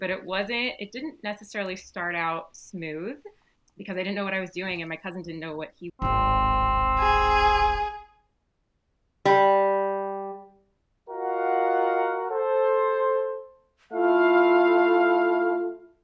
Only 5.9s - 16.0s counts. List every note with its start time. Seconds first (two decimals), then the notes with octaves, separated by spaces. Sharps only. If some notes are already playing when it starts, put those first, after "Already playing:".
6.02 D1 G#1 C4
6.99 G#4
9.25 G3
11.10 F4 F#4 A#4 D#5 F5 F#5
12.31 A4 C5
13.93 A3 E4 F4 F5